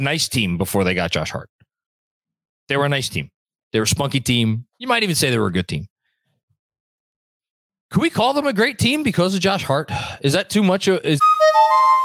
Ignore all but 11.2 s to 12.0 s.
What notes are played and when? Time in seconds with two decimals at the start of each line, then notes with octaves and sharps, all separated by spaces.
11.21 D#6
11.40 D#5
11.54 A5
11.70 C6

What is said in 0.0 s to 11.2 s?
nice team before they got Josh Hart. They were a nice team. They were a spunky team. You might even say they were a good team. Could we call them a great team because of Josh Hart? Is that too much? Is